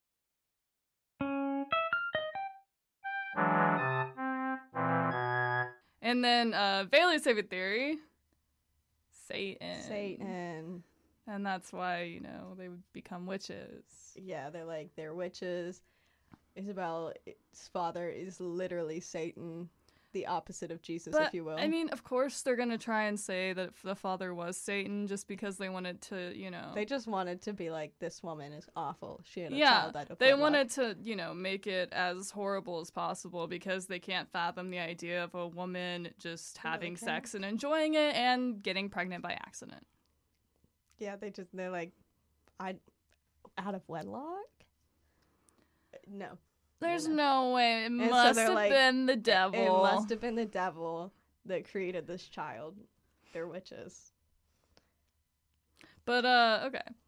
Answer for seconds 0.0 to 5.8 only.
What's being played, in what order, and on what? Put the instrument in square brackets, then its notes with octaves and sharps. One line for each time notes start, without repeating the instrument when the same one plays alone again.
[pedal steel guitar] C#4
E5
F6
D#5
G5
[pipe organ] G5
E3 F#3 G#3 D4
C3 A5 D#6
C4
A#2 E3 C4
B2 G#6